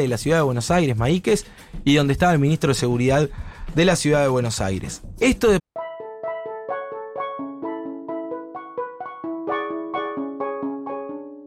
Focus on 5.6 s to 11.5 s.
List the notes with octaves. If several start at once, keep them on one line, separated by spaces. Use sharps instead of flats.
E5 B5
A4
E5 B5
A4
C#5 F#5 C#6
A4
C#5 F#5 C#6
C#4
E4 A4 E5 B5
C#4
E4 A4 E5 B5
B4
F#5 C#6
B4
F#5
C#6
E4
G#4 D5 F#5 C#6
E4
G#4 D5 F#5 C#6
C#4
G#4 C#5 G#5 C#6
C#4
G#4 C#5 G#5 C#6
D4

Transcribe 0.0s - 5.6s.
de la ciudad de Buenos Aires, Maíquez, y donde estaba el ministro de Seguridad de la ciudad de Buenos Aires. Esto